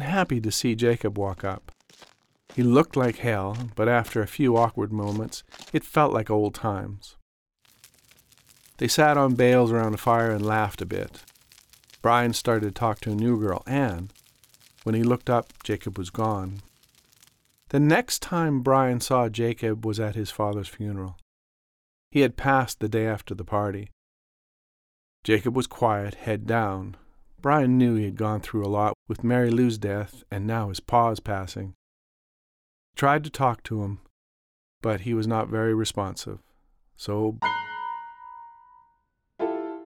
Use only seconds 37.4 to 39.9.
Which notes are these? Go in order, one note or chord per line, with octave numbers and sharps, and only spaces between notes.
A#5 B5 F#6 C7 G7
E4 F4 G4 A4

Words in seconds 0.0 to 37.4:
happy to see Jacob walk up. He looked like hell, but after a few awkward moments, it felt like old times. They sat on bales around a fire and laughed a bit. Brian started to talk to a new girl, Anne. When he looked up, Jacob was gone. The next time Brian saw Jacob was at his father's funeral. He had passed the day after the party. Jacob was quiet, head down. Brian knew he had gone through a lot with Mary Lou's death and now his pa's passing. Tried to talk to him, but he was not very responsive, so